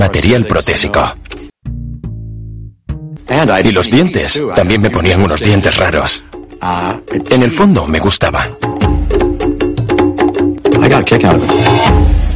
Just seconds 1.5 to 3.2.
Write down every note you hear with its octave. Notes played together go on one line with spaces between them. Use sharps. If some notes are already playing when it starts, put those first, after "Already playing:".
A#1 D3
A1
D3 D#3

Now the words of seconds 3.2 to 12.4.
Y los dientes. También me ponían unos dientes raros. En el fondo me gustaba.